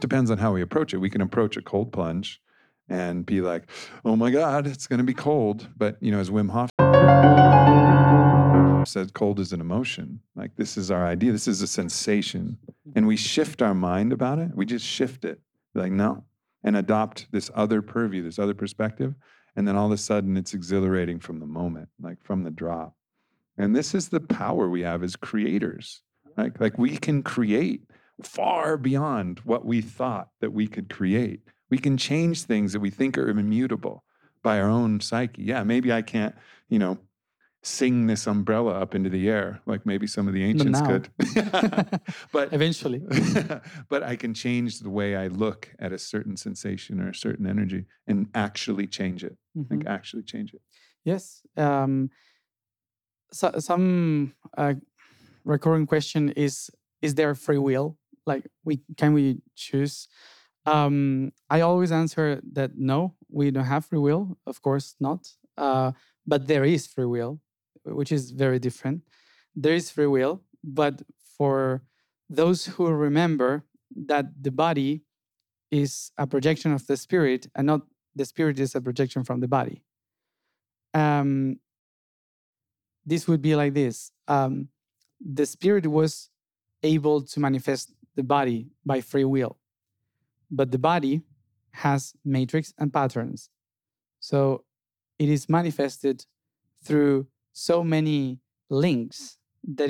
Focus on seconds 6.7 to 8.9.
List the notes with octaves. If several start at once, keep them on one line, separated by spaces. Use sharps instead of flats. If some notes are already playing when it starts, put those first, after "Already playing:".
F#1 C5
C#5
F#1
F5
D3 F#5
F#5
F#1
G#5
D3 A5
F#1
D3
F#1
F#2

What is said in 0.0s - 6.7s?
depends on how we approach it. We can approach a cold plunge and be like, oh my God, it's going to be cold. But, you know, as Wim Hof